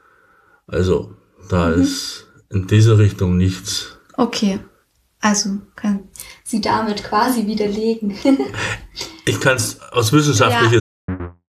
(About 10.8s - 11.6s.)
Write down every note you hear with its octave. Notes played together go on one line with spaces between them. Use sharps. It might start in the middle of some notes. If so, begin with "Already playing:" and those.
F#2
F2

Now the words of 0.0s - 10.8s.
Also da mhm. ist in dieser Richtung nichts. Okay. Also kann sie damit quasi widerlegen. ich kann es aus wissenschaftlicher ja.